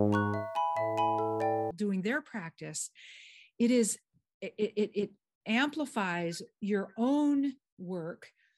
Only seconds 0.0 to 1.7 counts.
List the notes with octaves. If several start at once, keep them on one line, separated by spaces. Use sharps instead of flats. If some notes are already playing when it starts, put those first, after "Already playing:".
Already playing: G#2
A#5 C#6 F#6
E5
G#5 B5
A2 E5
G#5 B5
A4
D5 G5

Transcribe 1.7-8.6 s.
doing their practice it is it, it, it amplifies your own work